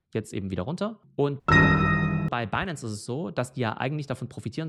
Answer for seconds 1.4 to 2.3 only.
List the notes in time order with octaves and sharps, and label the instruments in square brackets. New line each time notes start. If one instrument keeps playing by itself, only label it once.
[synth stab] G#1 F#2 D#6 [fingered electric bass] D#3 E3 G3 [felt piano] E6 A#6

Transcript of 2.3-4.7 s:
bei Binance ist es so, dass die ja eigentlich davon profitieren